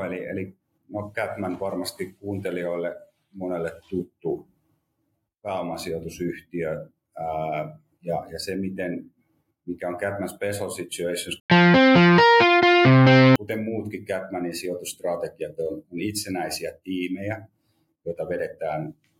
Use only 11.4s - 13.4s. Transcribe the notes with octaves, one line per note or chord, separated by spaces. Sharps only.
F3
C4
F3
A#4
F4
F4
C3
C4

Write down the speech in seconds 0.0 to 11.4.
eli, eli no Capman varmasti kuuntelijoille monelle tuttu pääomasijoitusyhtiö ää, ja, ja se, miten, mikä on Capman Special Situations,